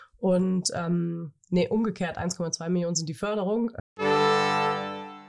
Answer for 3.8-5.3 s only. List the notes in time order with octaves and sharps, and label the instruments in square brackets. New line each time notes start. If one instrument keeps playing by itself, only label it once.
[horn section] G2 D3 G3 A4